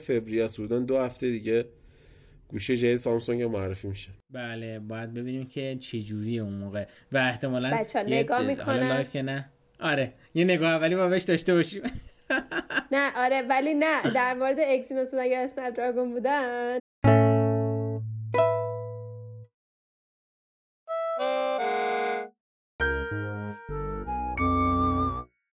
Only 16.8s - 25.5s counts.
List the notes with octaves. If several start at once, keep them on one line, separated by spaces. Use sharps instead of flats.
A2 A3 C#4
B4 E5
E5
C4 D5
G#3 A#3 F#5
C#2 A#4 G6
G#2
G1 A4
B1 G#5
F2 D6 C#7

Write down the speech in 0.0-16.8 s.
فوریه است دو هفته دیگه. گوشه جدید سامسونگ معرفی میشه. بله باید ببینیم که چه جوری اون موقع. و احتمالا بچه نگاه می‌کنن. لایف که نه. آره یه نگاه اولی با بهش داشته باشیم. نه آره ولی نه در مورد اکسینوس بود اگه اسنپ دراگون بودن